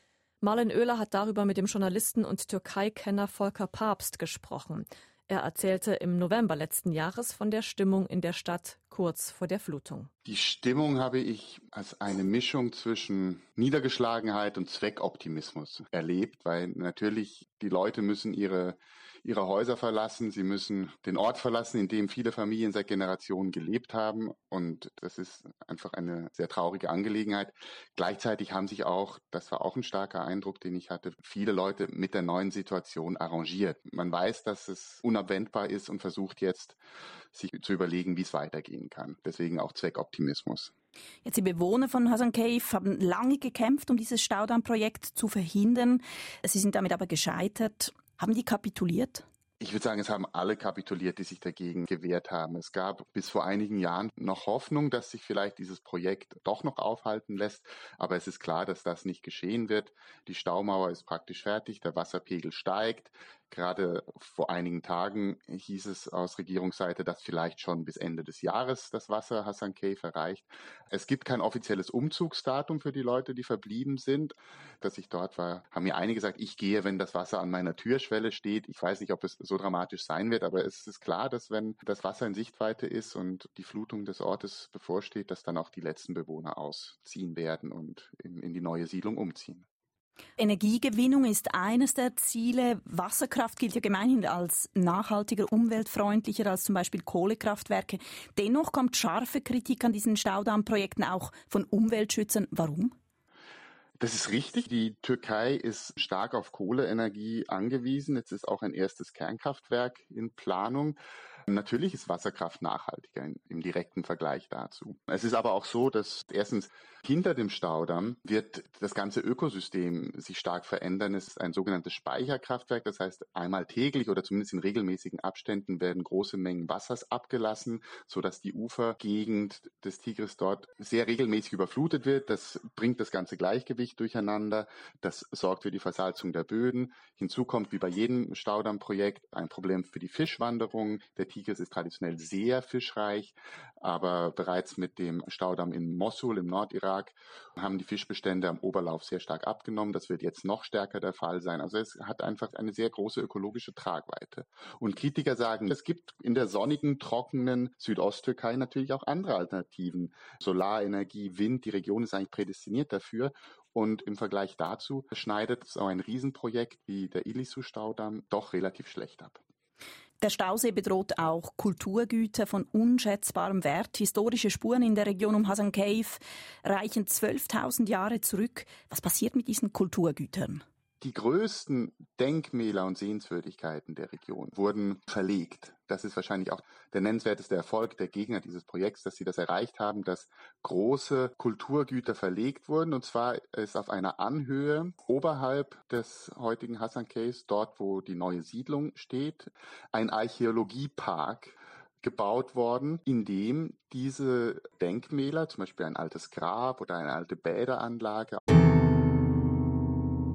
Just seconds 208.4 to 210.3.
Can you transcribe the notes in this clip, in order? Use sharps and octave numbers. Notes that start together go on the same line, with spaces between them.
E2 C3 D#3 A4